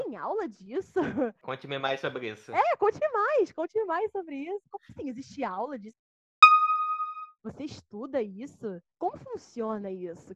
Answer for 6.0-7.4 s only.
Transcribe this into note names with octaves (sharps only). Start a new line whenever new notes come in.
D#6